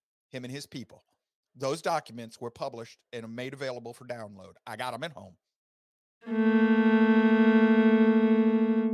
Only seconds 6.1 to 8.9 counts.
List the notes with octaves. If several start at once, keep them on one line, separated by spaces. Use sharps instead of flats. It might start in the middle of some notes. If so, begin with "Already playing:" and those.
A3 A#3